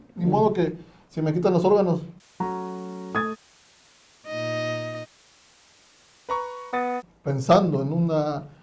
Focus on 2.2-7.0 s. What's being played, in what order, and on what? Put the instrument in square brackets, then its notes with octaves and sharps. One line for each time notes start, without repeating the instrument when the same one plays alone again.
[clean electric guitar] F#3 A3 C#4 [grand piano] F#4 A#5
[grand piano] A3 [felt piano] D#6 G#6 A6
[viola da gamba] A#2 D#4 D#5
[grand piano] B4 A#5 C#6
[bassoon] B3 [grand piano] D#6 A6